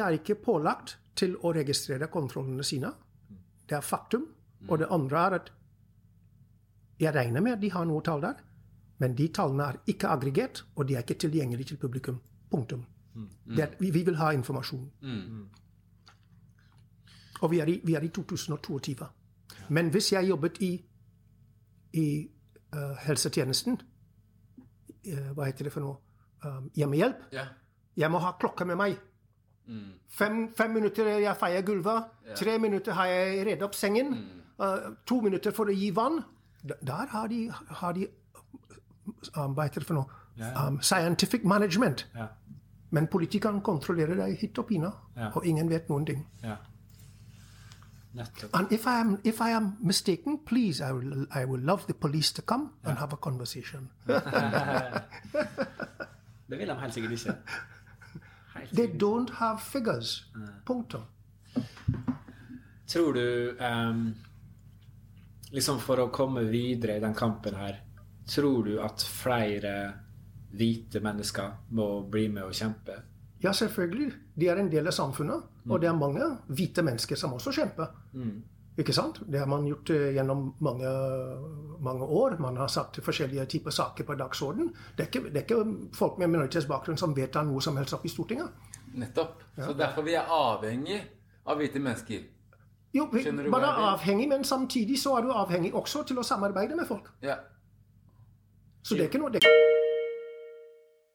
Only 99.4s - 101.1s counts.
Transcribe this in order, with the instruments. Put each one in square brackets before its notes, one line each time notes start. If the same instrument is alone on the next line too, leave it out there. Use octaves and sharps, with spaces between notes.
[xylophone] A#4 D#5 A#6 C#7 F7 G7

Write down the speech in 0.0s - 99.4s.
er ikke pålagt til å registrere kontrollene sine. Det er faktum. Og det andre er at jeg regner med at de har noe tall der, men de tallene er ikke aggregert, og de er ikke tilgjengelige til publikum. Punktum. Det er, vi, vi vil ha informasjon. Og vi er, i, vi er i 2022. Men hvis jeg jobbet i, i uh, helsetjenesten, uh, hva heter det for noe, Um, hjemmehjelp, Yeah. jeg må ha klokka med meg. Fem, fem minutter jeg feier gulvet, tre minutter har jeg redd opp sengen, uh, to minutter for å gi vann. D- Der har de, har de um, hva heter det for noe, um, scientific management. Ja. Men politikerne kontrollerer deg hit og pine, Ja. og ingen vet noen ting. ja. And if I am, if I am mistaken, please, I will, I will love the police to come and have a conversation. Det vil de helt sikkert ikke. Helt They don't have figures. Punktum. Tror du um, Liksom for å komme videre i den kampen her, tror du at flere hvite mennesker må bli med og kjempe? Ja, selvfølgelig. De er en del av samfunnet. Og det er mange hvite mennesker som også kjemper. Ikke sant? Det har man gjort eh, gjennom mange, mange år. Man har satt forskjellige typer saker på dagsorden. Det er ikke, det er ikke folk med minoritetsbakgrunn som vedtar noe som helst opp i Stortinget. Nettopp. Så derfor vi er avhengig av hvite mennesker. Jo, vi, man er avhengig, men samtidig så er du avhengig også til å samarbeide med folk. Ja. Så det er, ikke noe, det